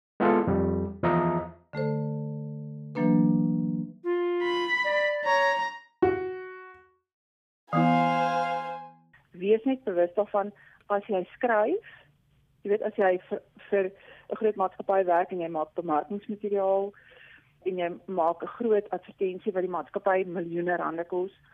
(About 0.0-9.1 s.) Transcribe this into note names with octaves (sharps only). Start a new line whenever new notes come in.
G#3 B3 E4 F4 A4
F2 G3
E2 F3 D#5 E5 A#5
D3 A3 A4 C5
E3 F#3 A#3 D4 B4
F4
B5
D5
C#5 A#5
F#4
E3 B3 E4 C5 F5 G#5